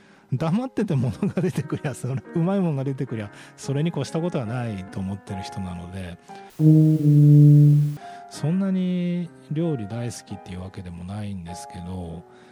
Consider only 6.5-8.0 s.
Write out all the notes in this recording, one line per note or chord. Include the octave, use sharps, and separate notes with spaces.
D#3
D3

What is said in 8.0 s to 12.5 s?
そんなに料理大好きっていうわけでもないんですけど